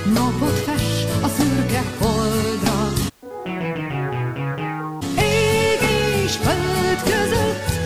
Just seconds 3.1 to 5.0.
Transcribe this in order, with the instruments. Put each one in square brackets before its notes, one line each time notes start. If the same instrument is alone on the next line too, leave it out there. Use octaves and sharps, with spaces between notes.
[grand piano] B3
G#4
F#4
[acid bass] F#3 [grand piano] E4
[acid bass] E3 [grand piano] B3
[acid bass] D#3 [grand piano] D#4
[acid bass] C#3 [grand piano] F#4
[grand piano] G#4
[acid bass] B2
[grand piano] E4
[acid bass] C#3 [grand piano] B3
[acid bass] D#3 [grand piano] G#4
[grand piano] A#4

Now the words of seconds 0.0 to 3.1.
napot fes a szürke holdra.